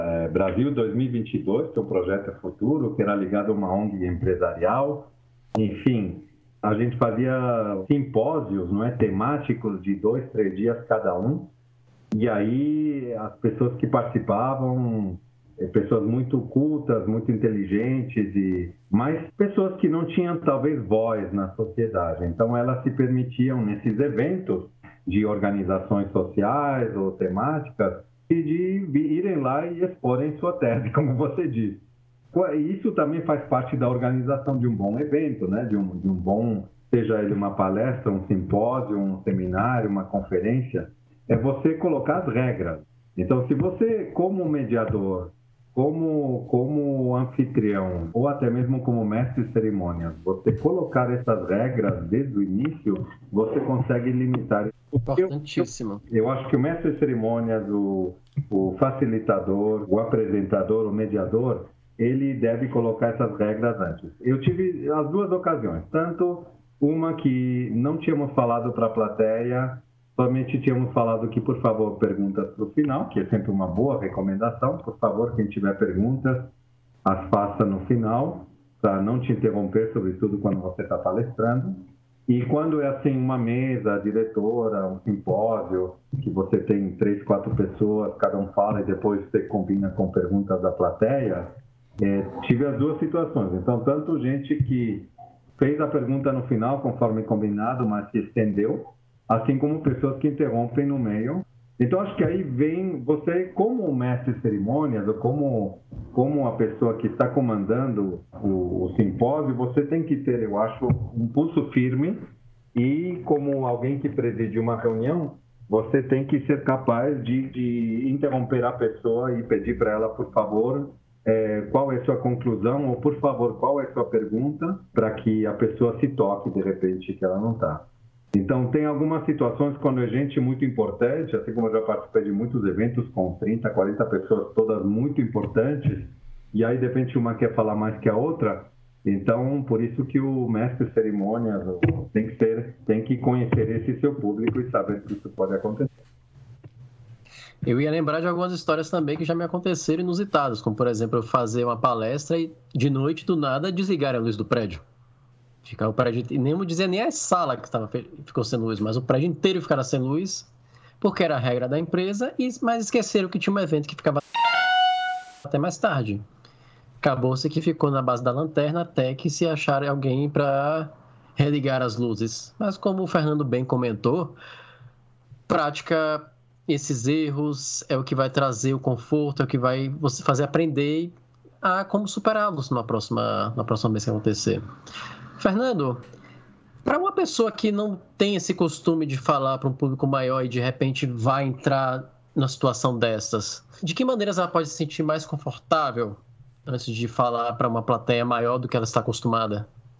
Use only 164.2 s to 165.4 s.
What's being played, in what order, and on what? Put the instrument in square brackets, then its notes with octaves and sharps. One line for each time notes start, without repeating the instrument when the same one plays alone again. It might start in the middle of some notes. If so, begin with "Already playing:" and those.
[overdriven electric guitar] A#5
F5
F#5